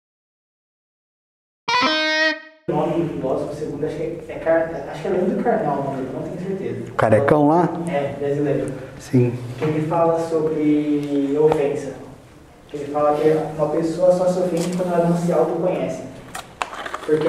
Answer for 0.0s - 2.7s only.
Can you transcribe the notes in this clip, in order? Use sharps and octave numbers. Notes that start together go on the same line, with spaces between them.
A#4
B4
C4
D#4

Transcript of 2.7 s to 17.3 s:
nome do filósofo, o segundo, acho que é, é Car, acho que é Leandro Carnal não tenho certeza. Carecão lá? É, brasileiro. Sim. Que ele fala sobre ofensa. Que ele fala que uma pessoa só se ofende quando ela não se autoconhece. Porque